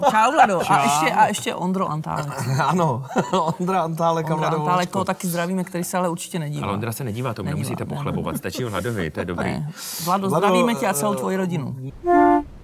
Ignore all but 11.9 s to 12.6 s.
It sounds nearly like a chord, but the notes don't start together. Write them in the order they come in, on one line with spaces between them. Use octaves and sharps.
F4 F5 D4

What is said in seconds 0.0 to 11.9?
Čau, Vlado. A ještě, a ještě Ondro Antálek. Ano, Ondra Antálek a Ondra Vlado Antálek, toho taky zdravíme, který se ale určitě nedívá. Ale Ondra se nedívá, to Nedívá, nemusíte ne. pochlebovat, stačí Vladovi, to je dobrý. Ne. Vlado, Vlado, zdravíme tě a celou eh, tvoji rodinu.